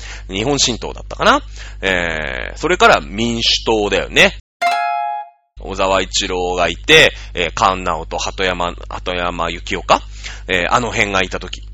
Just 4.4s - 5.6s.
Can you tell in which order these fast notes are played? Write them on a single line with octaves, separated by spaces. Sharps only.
F5 E6 G#5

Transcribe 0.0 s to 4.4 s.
日本新党だったかなえー、それから民主党だよね。